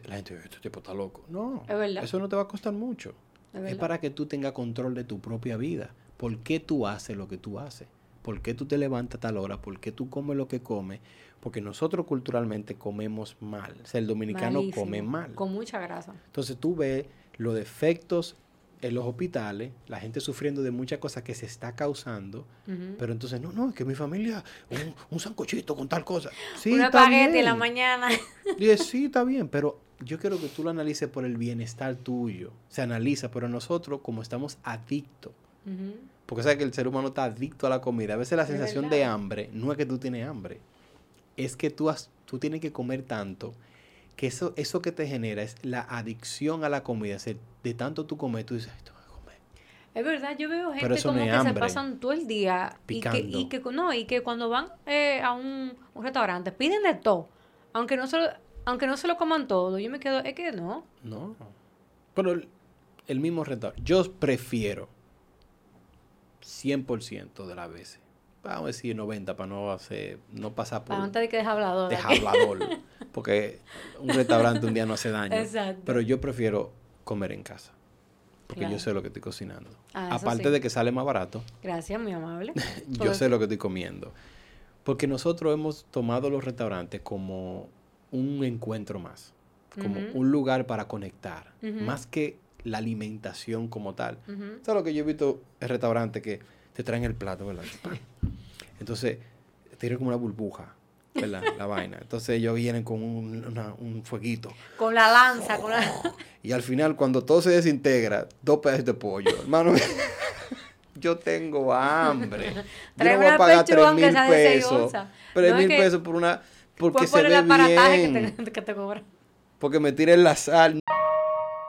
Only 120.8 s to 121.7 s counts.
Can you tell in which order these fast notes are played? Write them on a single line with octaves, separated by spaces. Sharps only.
A#5 D#5 C#6